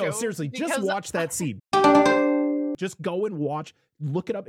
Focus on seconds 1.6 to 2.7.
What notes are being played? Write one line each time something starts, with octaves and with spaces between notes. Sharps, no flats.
G4
D4
D4
C5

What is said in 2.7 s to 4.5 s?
Just go and watch. Look it up.